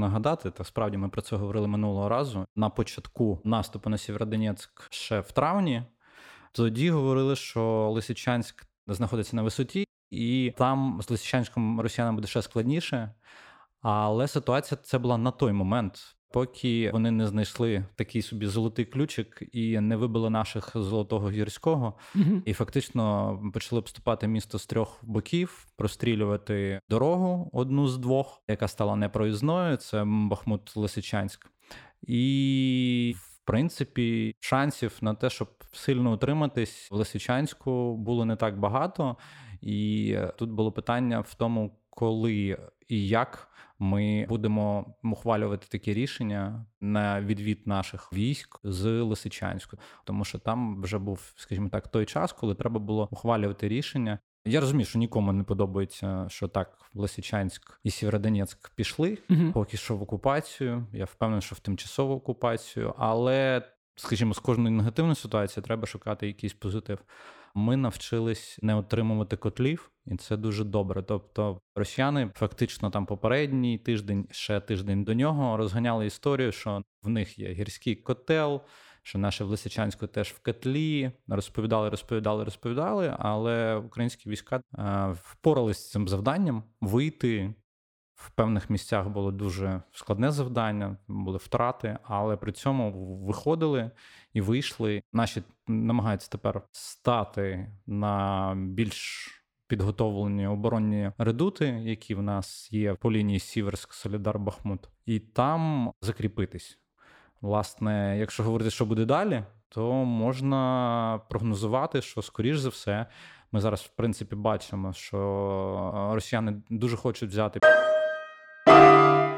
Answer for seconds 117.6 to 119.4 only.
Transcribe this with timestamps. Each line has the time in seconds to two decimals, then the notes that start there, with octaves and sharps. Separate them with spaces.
117.63 D#5 G6
118.67 D3 E4 G4 F5 D6 D#6